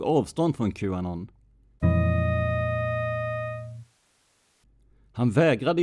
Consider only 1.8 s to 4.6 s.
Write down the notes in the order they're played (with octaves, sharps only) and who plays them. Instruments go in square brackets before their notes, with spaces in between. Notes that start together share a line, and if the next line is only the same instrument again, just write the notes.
[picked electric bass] F2 E3 [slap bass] A#2 G#3 [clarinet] D#5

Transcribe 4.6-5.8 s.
Han vägrade